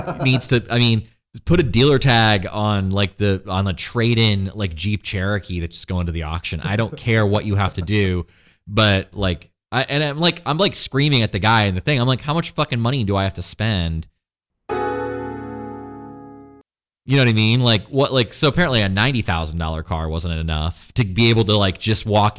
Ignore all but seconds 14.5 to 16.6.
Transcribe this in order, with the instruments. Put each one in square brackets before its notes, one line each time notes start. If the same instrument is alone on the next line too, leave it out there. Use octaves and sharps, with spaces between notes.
[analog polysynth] D2 A2 [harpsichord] C#3 B3 [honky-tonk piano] F#4 A4 G#5 [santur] G#4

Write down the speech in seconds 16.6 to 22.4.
You know what I mean? Like what? Like so? Apparently, a ninety thousand dollar car wasn't enough to be able to like just walk